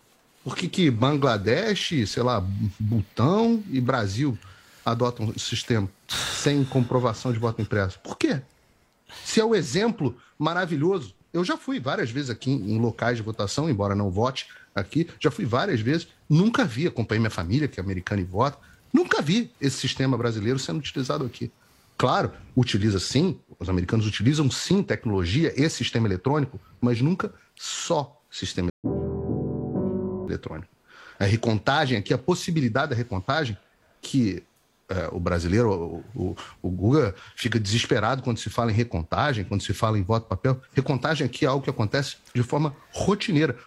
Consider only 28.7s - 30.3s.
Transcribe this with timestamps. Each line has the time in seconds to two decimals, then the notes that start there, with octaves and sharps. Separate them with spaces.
28.84 E1 E2 D3 G3
29.29 E1 E2 D3 G3
29.74 G1 G2 F#3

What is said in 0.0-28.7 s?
Por que, que Bangladesh, sei lá, Butão e Brasil adotam o sistema sem comprovação de voto impresso? Por quê? Se é o exemplo maravilhoso. Eu já fui várias vezes aqui em locais de votação, embora não vote aqui, já fui várias vezes, nunca vi, acompanhei minha família, que é americana e vota, nunca vi esse sistema brasileiro sendo utilizado aqui. claro, utiliza sim, os americanos utilizam sim tecnologia e sistema eletrônico, mas nunca só sistema